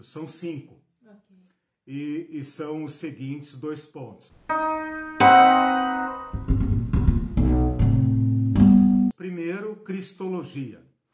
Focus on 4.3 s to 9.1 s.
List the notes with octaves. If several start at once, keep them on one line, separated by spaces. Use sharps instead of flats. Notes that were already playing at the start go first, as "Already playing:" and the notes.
D#4
C4 D#4 B4 F#5
G#1
G1 C#4
F#1 E2
A#2
C#3 B3
A#3 F4
B1
A2 C3
G3 B3